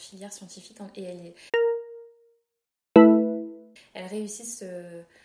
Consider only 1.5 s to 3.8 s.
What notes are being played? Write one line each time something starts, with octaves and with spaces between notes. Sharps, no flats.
A#4
A3 E4 B4 E5